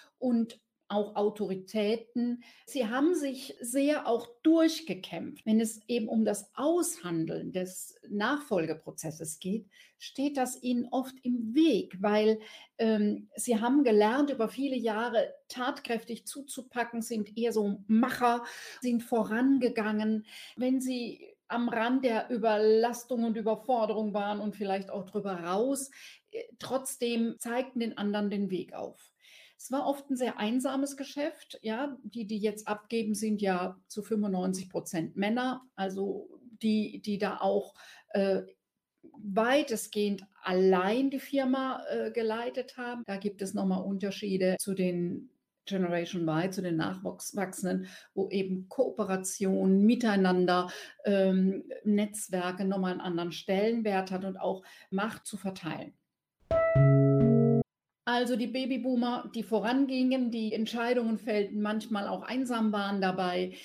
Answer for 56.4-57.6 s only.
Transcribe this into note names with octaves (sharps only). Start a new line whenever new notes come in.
E5
C#3
A#3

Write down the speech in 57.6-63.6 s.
Also die Babyboomer, die vorangingen, die Entscheidungen fällten, manchmal auch einsam waren dabei.